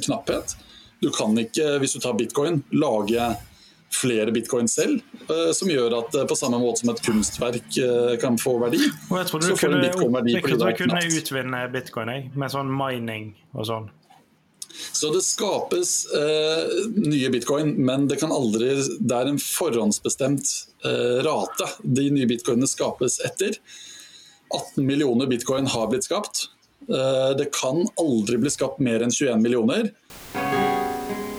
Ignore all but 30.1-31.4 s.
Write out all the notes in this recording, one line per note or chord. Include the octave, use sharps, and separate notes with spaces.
C#3 B3 C#4
G3 F#4 G#4
G#3